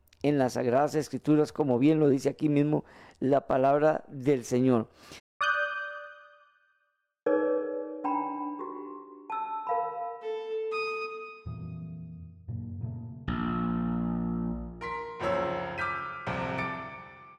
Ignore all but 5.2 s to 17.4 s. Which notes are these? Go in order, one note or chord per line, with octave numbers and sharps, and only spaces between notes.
D5 D#6 F#6 G6
D#4 G#4 A#4 B4 C#5 D5
D4 G5 A#5 B5
F#4 G4
A5 E6
A#4 F5 B5
A4
D#6
F2 A#2 E3
F#2 A#2 C#3
A#2 C#3 A3
A#1
A#4 C6 B6
F1 C#2 F#2 F3 C#5 E6
D6 E6 F6 G6 B6 D#7
D1 C2 F2 C3
D6 A6 C#7 D7